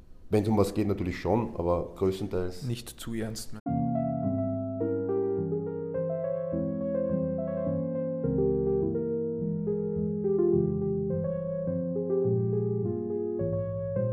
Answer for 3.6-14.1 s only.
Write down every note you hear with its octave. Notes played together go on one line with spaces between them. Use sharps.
E2 C3 E3 A#3 C#4 F5
E5
G#1 G#2 G3 C4 E5
E5
G#2 G3 C#4 E4 A#4
G4
G4
G2 E3 G3 C#4
G#4
A#4
G1 G2 E3 C5
E5
C#5
E2 E3 G#3 C4 E4
C#5
C5
F2 E3 G3 C4 C5
E5
C#5
C5
G2 E3 A#3 C#4
C5
C#2 C#3 E3 G#3 C4 A#4
G4
G4
G2 E3 A#3 E4
A#4
G#1 G2 E3 G#3
G#4
E2 E3 G#3
G4
F4
G1 F2 C#3 E3 G#3 G4
G4
G#1 G2 E3 G3 C5
C#5
G1 G2 F3 C4 C5
G#4
G4
A#2 F3 G#3 G4
G#4
G2 G3 A#3 F4
G#4
A#1 G#2 E3 C#5
C#5
A#2 G3 C5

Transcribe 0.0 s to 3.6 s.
wenn es um was geht, natürlich schon, aber größtenteils. Nicht zu ernst.